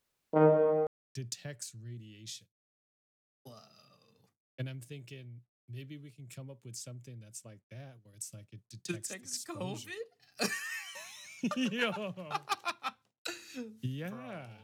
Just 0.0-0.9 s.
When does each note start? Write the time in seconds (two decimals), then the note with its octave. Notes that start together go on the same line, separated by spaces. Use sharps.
0.34 D#3